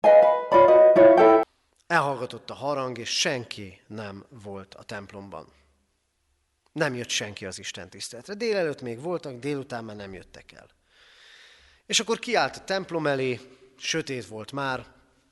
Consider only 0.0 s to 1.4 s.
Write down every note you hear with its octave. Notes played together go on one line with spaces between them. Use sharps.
B4 D#5 F5 G#5
B4
F4 C#5 D5 B5
F#4 B4 D#5
E4 F4 C#5
E4 A4 G5